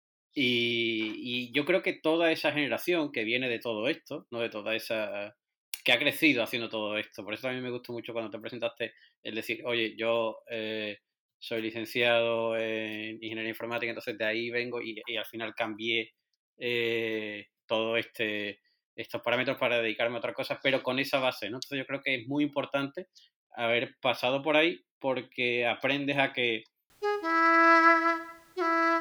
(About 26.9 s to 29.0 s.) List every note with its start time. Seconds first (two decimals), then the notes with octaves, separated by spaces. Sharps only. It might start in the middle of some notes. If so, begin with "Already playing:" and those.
27.02 G#4
27.22 E4
28.56 F#4
28.61 E4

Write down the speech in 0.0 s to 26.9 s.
Y, yo creo que toda esa generación que viene de todo esto, no de toda esa que ha crecido haciendo todo esto. Por eso también me gustó mucho cuando te presentaste el decir, oye, yo eh, soy licenciado en ingeniería informática, entonces de ahí vengo y, al final cambié eh, todo este estos parámetros para dedicarme a otras cosas, pero con esa base, ¿no? Entonces yo creo que es muy importante haber pasado por ahí porque aprendes a que